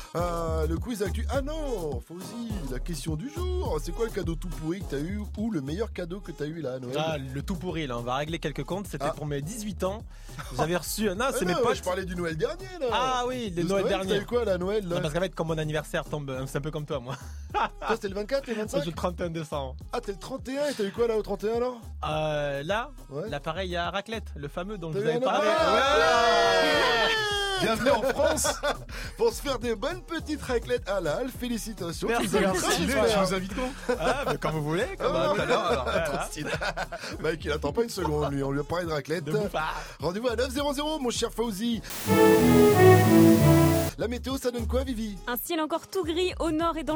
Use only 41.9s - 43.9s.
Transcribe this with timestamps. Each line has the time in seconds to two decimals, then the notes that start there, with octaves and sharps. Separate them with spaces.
42.09 G2 E3 A4
42.42 E2 B2 G#4
42.73 G#2 E3 F#4
43.05 A2 E3 E4
43.37 F2 D3 E4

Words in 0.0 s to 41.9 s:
euh, le quiz actu. Ah non, Fauzi, la question du jour. C'est quoi le cadeau tout pourri que t'as eu ou le meilleur cadeau que t'as eu là à Noël Ah, le tout pourri là, on va régler quelques comptes. C'était Ah. pour mes 18 ans. J'avais reçu. Non, Ah c'est mes non, potes. Je parlais du Noël dernier là. Ah oui, De Noël Noël, derniers. T'as eu quoi là, Noël là Non, parce qu'en fait, comme mon anniversaire tombe, euh, c'est un peu comme toi, moi. Toi, c'était le 24, le Moi, 25 j'ai le 31 décembre. Ah, t'es le 31 et t'as eu quoi là au 31 alors Euh, là, Ouais. l'appareil à raclette, le fameux dont je vous avais parlé. appareil Yeah. Bienvenue en France. Pour se faire des bonnes petites raclettes halal, félicitations. Merci, Tu merci. invites quand Ah, mais quand vous voulez, comme Ah, tout à l'heure. alors, Trop voilà. stylé. Mec, il attend pas une seconde, lui. On lui a parlé de raclette. De bouffard. Rendez-vous à 900, mon cher Fauzi.